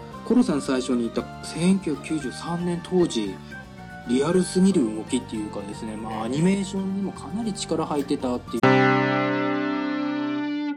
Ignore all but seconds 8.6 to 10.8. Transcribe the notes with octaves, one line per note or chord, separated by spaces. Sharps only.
C3 G3 D4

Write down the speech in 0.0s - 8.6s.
コロさん最初に言った1993年当時、リアルすぎる動きっていうかですね、まあアニメーションにもかなり力入ってたってん。